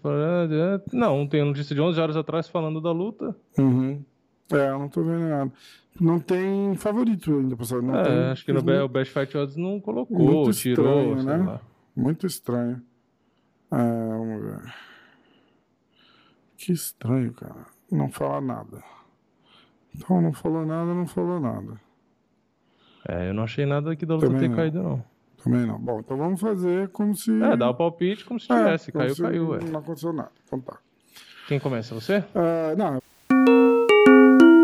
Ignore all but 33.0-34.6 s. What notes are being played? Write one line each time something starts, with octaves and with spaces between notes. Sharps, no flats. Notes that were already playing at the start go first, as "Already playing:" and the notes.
C4
A#4
G#4
C4
E4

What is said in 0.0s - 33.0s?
falando. é, Não, tem notícia de 11 horas atrás falando da luta. Uhum. É, eu não tô vendo nada. Não tem favorito ainda, pessoal. Não É, tem... acho que no Be- o Best Fight Odds não colocou, Muito tirou, estranho, né? lá. Muito estranho. É, vamos ver. Que estranho, cara. Não fala nada. Então não falou nada, não falou nada. É, eu não achei nada aqui da luta Também ter não. caído, não. Também não. Bom, então vamos fazer como se. É, dá o palpite como se É, tivesse. como caiu, se caiu, ué. Não aconteceu nada. Então tá. Quem começa? Você? Ah, não, é